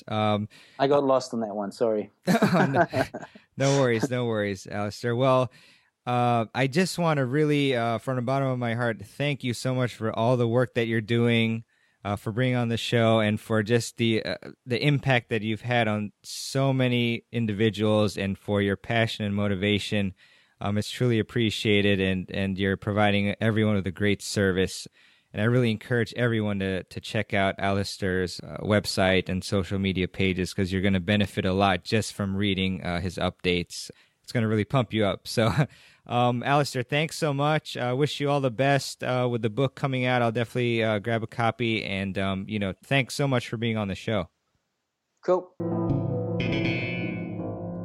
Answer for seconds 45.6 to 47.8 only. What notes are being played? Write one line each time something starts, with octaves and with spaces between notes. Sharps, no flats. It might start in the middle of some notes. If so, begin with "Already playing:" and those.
Already playing: A2 F3 B3
A2
A2 C#3
B3
F3
B2
A2
C#3
G#1 B2
F3
G#2
G#1
G#1
F3